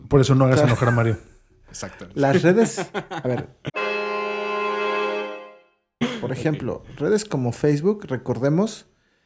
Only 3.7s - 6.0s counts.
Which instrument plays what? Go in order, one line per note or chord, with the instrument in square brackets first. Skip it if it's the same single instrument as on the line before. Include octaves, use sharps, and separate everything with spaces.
[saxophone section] F3 G#3 D#4 F4 G4 C5